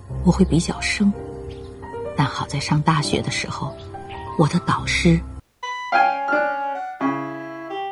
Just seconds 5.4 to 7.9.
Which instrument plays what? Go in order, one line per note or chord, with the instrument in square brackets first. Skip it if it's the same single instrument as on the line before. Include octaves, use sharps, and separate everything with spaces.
[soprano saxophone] B5
[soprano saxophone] C#4 [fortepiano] F5 G5 G#5
[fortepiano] D4 F6
[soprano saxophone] F#5
[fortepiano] C#3 [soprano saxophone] E4
[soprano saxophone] G4